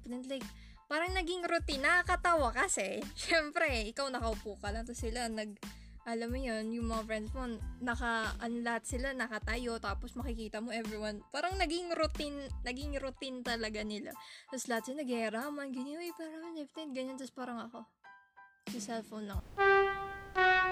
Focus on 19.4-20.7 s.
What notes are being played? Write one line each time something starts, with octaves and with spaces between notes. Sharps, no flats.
G4
F#4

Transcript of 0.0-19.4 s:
tint, like, parang naging routine. Nakakatawa kasi, syempre, ikaw nakaupo ka lang, tapos sila nag, alam mo yun, yung mga friends mo, naka, ano lahat sila, nakatayo, tapos makikita mo everyone, parang naging routine, naging routine talaga nila. Tapos lahat sila naghihiraman, ganyan, uy, parang tint, ganyan, tapos parang ako, sa cellphone lang